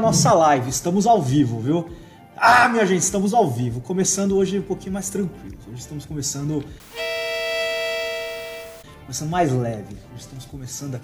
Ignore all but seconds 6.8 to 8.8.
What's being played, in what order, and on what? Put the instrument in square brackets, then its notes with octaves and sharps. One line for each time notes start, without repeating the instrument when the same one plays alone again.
[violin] A#4 E5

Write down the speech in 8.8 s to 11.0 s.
começando mais leve. Hoje estamos começando aqui.